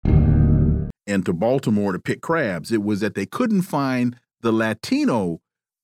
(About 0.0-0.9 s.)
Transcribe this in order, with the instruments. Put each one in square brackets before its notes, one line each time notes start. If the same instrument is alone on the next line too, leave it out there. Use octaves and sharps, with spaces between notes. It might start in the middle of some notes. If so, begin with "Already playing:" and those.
[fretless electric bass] D1 D#2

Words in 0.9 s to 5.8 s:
and to Baltimore to pick crabs. It was that they couldn't find the Latino